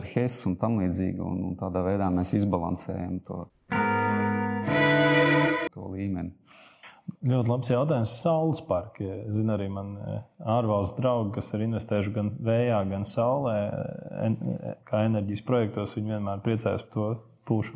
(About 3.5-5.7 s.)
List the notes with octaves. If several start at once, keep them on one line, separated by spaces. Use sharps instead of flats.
G#2 B3 A#4
D3 D#4 E4 B4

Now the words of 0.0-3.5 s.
ir hess un tam līdzīgi. Un, un tādā veidā mēs izbalansējam to,